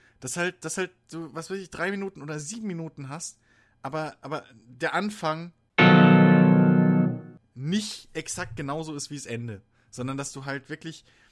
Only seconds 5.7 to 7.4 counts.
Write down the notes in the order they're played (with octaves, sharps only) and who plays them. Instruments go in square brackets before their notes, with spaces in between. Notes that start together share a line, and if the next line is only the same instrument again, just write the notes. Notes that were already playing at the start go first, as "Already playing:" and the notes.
[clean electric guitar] B2 D#3 F3 F#3 F4 A4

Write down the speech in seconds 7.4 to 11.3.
nicht exakt genauso ist wie das Ende. Sondern dass du halt wirklich